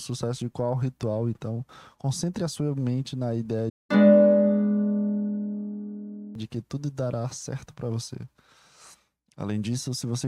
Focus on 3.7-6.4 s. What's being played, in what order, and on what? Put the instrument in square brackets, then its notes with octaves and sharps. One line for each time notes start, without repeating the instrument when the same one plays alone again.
[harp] G#3 B3 D4